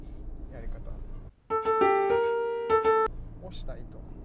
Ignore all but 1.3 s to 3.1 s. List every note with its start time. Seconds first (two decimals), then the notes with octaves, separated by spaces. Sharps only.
1.50 A4
1.65 A4
1.81 G4
2.10 A#4
2.70 A4
2.85 A4